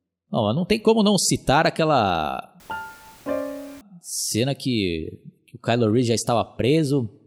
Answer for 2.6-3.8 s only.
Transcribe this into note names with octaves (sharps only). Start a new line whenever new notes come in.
A5 F6
C#4 C5 D5 D#5